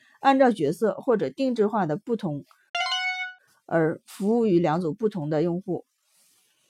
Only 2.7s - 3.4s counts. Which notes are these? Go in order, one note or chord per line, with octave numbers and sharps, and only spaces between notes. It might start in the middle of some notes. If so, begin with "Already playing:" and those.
F5
F#5
C6
F#5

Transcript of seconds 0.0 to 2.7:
按照角色或者定制化的不同